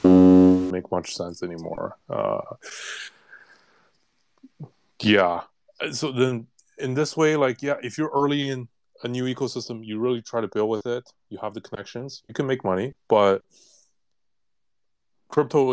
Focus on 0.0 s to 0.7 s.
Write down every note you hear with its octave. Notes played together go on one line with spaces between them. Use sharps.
F#2